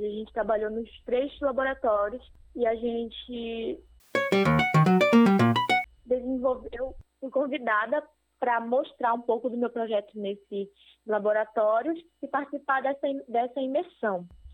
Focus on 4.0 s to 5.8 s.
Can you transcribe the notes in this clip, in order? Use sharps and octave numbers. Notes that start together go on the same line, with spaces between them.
C#5
G3
D#2
F#5
D#3
F#3
D5
A#3
G3
A#2
B5
F#5